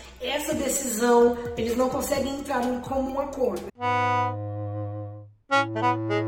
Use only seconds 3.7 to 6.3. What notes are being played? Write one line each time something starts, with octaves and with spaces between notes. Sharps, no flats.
G#2 B3
A2 C#4
A3
B3
G#3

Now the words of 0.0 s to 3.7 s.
essa decisão, eles não conseguem entrar em comum acordo.